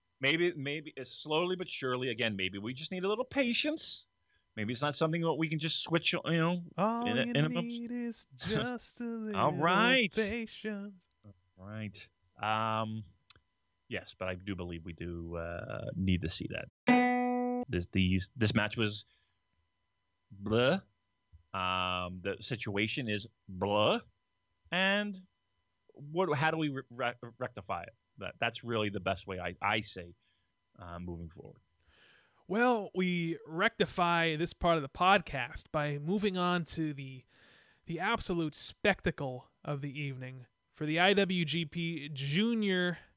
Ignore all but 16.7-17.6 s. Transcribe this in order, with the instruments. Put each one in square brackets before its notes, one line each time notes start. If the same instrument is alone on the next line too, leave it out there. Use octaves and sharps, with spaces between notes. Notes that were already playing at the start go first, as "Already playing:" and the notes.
[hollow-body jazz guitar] B3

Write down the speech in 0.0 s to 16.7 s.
Maybe maybe it's slowly but surely. Again, maybe we just need a little patience. Maybe it's not something that we can just switch. You know, All In a- you in a- need is just a little All right. patience. Right. Um, yes, but I do believe we do uh, need to see that.